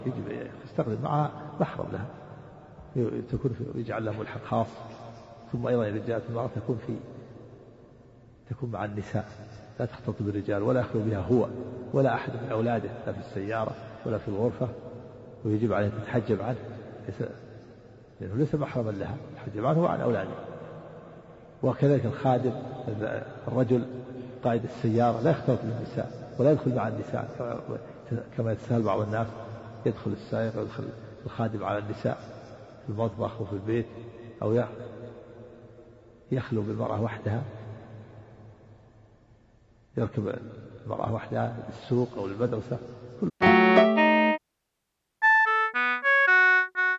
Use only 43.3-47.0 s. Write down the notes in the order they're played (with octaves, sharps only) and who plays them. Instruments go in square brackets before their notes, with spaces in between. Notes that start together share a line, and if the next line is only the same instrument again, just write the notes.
[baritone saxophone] F#3 [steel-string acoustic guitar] A3 C#5 [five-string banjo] F4 G4
[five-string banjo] G4 E5
[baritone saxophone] D#4
[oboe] A5
A4
B3
C#5
F#4
F#4